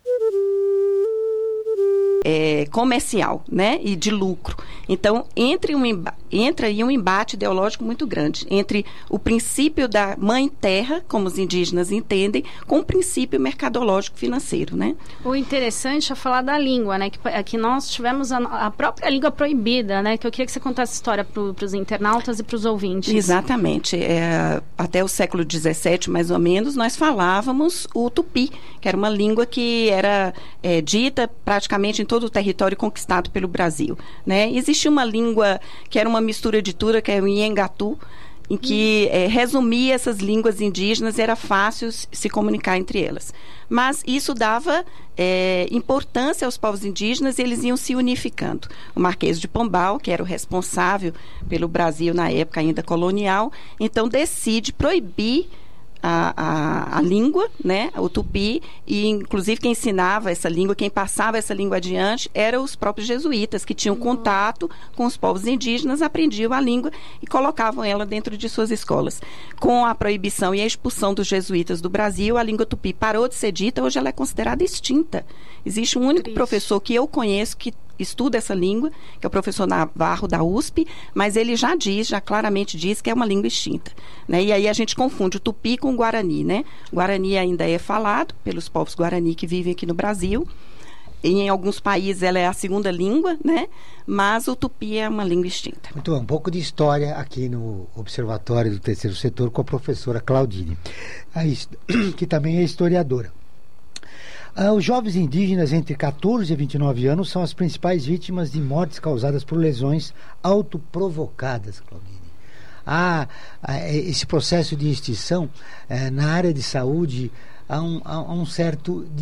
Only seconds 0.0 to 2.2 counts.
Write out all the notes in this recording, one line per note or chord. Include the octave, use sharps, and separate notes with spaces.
B4
A4
G4
A4
A4
G4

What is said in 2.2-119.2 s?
é, comercial né, e de lucro. Então, entre um, entra aí um embate ideológico muito grande entre o princípio da mãe terra, como os indígenas indígenas entendem com o princípio mercadológico financeiro, né? O interessante é falar da língua, né? Que, é que nós tivemos a, a, própria língua proibida, né? Que eu queria que você contasse a história para os internautas e para os ouvintes. Exatamente. É, até o século XVII, mais ou menos, nós falávamos o tupi, que era uma língua que era é, dita praticamente em todo o território conquistado pelo Brasil, né? Existia uma língua que era uma mistura de tudo, que é o Iengatu, em que é, resumia essas línguas indígenas era fácil se comunicar entre elas. Mas isso dava é, importância aos povos indígenas e eles iam se unificando. O Marquês de Pombal, que era o responsável pelo Brasil na época ainda colonial, então decide proibir a, a, a, língua, né, o tupi, e inclusive quem ensinava essa língua, quem passava essa língua adiante, eram os próprios jesuítas, que tinham contato com os povos indígenas, aprendiam a língua e colocavam ela dentro de suas escolas. Com a proibição e a expulsão dos jesuítas do Brasil, a língua tupi parou de ser dita, hoje ela é considerada extinta. Existe um único Triste. professor que eu conheço que estuda essa língua, que é o professor Navarro da USP, mas ele já diz, já claramente diz que é uma língua extinta. Né? E aí a gente confunde o tupi com o guarani. Né? O guarani ainda é falado pelos povos guarani que vivem aqui no Brasil. Em alguns países ela é a segunda língua, né? Mas o tupi é uma língua extinta. Muito bom. Um pouco de história aqui no Observatório do Terceiro Setor com a professora Claudine, que também é historiadora. Ah, os jovens indígenas entre 14 e 29 anos são as principais vítimas de mortes causadas por lesões autoprovocadas, Claudine. Há, há esse processo de extinção eh, na área de saúde há um, há um certo